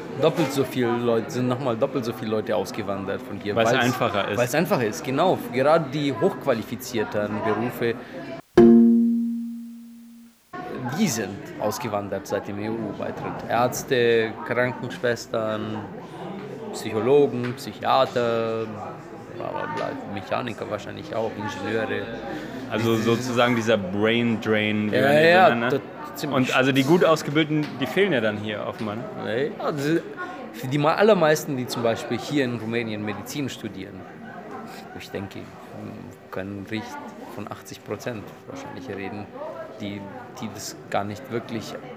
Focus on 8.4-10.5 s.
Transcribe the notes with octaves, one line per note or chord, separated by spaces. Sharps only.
A#3 F4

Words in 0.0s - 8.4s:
doppelt so viele Leute, sind nochmal doppelt so viele Leute ausgewandert von hier. Weil es einfacher ist. Weil es einfacher ist, genau. Gerade die hochqualifizierten Berufe,